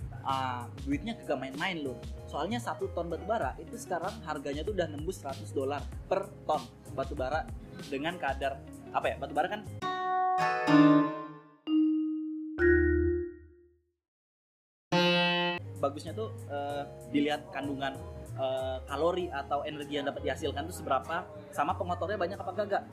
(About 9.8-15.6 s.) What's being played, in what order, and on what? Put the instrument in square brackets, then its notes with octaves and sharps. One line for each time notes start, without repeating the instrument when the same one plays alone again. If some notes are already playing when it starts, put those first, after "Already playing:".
[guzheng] F#4
A4 B4 C#5 D#5
D#3 D4 D#4 F4
[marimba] D#4
D#2 F4 F#6 G#6 A#6
[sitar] F3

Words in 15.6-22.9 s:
bagusnya tuh eh, dilihat kandungan eh, kalori atau energi yang dapat dihasilkan tuh seberapa sama pengotornya banyak apa kagak.